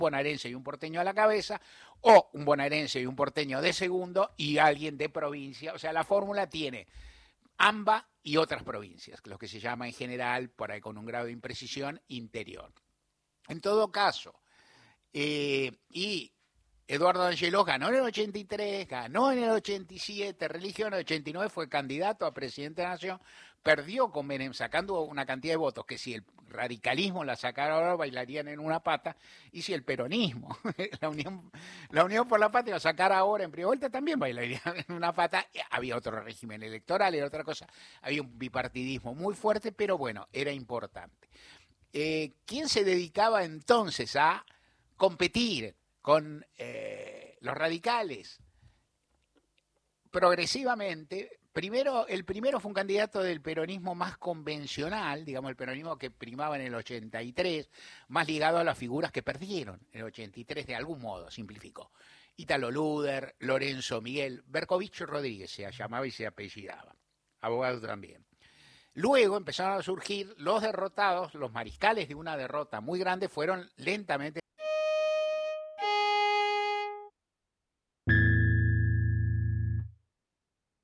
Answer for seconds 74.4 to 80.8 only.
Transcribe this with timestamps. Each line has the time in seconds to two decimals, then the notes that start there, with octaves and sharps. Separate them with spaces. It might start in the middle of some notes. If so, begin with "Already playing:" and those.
74.61 D#5
75.80 G#4
78.07 E2 A2 G#6 A6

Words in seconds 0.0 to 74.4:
bonaerense y un porteño a la cabeza, o un bonaerense y un porteño de segundo y alguien de provincia, o sea, la fórmula tiene AMBA y otras provincias, lo que se llama en general, por ahí con un grado de imprecisión, interior. En todo caso, eh, y Eduardo Angelos ganó en el 83, ganó en el 87, religión en el 89, fue candidato a presidente de la Nación, perdió con Menem sacando una cantidad de votos que si el radicalismo la sacara ahora bailarían en una pata y si el peronismo, la unión, la unión por la patria la sacara ahora en primera vuelta también bailarían en una pata. Había otro régimen electoral, era otra cosa, había un bipartidismo muy fuerte, pero bueno, era importante. Eh, ¿Quién se dedicaba entonces a competir con eh, los radicales progresivamente. Primero, el primero fue un candidato del peronismo más convencional, digamos el peronismo que primaba en el 83, más ligado a las figuras que perdieron en el 83 de algún modo, simplificó. Italo Luder, Lorenzo Miguel, Berkovich Rodríguez se llamaba y se apellidaba, abogado también. Luego empezaron a surgir los derrotados, los mariscales de una derrota muy grande fueron lentamente